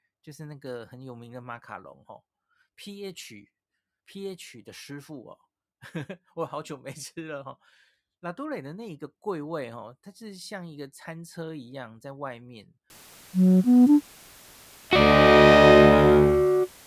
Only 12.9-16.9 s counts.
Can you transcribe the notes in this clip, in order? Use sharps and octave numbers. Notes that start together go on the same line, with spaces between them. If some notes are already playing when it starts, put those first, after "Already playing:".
F#3
B3
D4
D2 F#4 D5 D#5